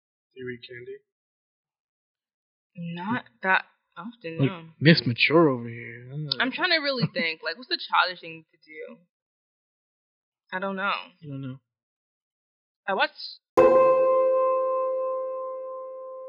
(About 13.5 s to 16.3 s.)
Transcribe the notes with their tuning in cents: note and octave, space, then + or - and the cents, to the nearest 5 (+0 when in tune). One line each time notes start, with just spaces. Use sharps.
C5 -5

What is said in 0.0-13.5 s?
Do you eat candy? Not that often. Like, No. Miss Mature over here. I'm trying to really think. Like, what's the childish thing to do? I don't know. You don't know. I watch